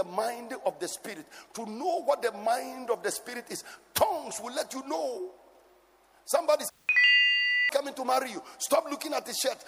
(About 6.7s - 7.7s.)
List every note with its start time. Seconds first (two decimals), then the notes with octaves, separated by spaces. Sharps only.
6.89 D#7
6.96 B6
7.04 F7